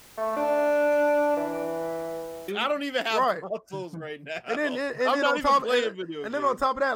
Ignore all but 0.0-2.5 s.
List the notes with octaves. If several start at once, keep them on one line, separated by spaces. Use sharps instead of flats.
A3
D4
E3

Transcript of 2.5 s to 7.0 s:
too. I don't even have Right. consoles right now. And then, and, and then on top, playing and, video then on top of that,